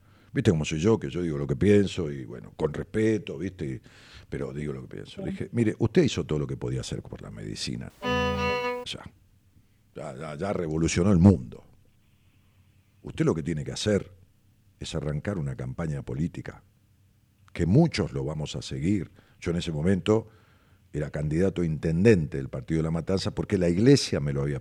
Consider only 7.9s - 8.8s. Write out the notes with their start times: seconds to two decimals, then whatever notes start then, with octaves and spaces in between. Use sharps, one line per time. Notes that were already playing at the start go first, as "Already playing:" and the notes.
8.03 E2 C#3 G3 B3
8.36 B3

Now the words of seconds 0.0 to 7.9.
¿Viste cómo soy yo? Que yo digo lo que pienso y bueno, con respeto, ¿viste? Pero digo lo que pienso. Le dije, mire, usted hizo todo lo que podía hacer por la medicina.